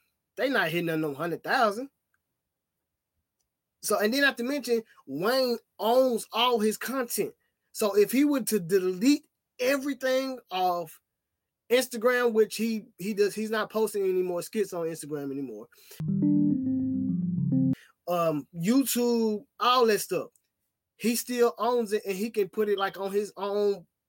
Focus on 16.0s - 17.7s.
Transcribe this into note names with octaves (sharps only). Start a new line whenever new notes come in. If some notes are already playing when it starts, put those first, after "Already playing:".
Already playing: D#3
G3
D4
A#3
C4
C4
C4
G3
F3
F3
C#3
C4